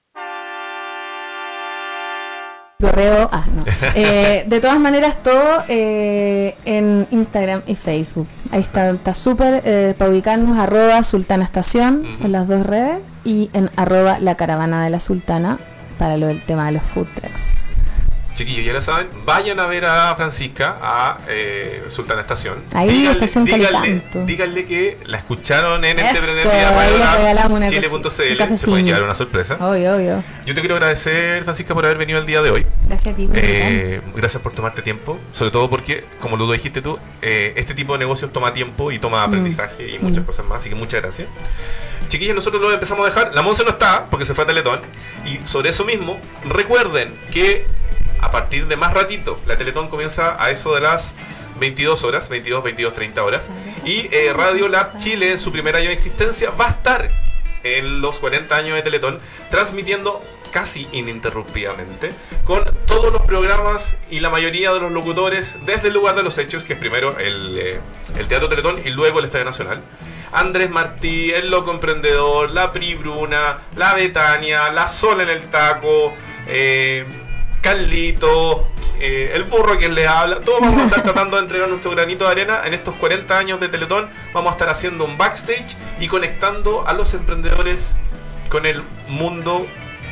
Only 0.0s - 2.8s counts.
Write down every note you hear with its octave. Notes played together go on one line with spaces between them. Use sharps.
D4 F4 G4 F5 A5